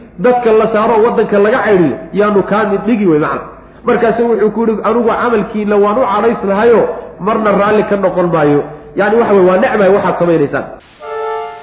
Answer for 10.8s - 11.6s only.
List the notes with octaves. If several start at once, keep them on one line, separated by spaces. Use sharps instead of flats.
G#4 A4 D5 F5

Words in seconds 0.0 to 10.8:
dadka la saaro waddanka laga caydiyo yaanu kaa mid dhigi wey macna markaasu wuxuu ku yihi anugu camalkiina waan u cadhaysnahayo marna raalli ka noqon maayo. Yani waxa wey waa necmahay waxaad samaynaysaan.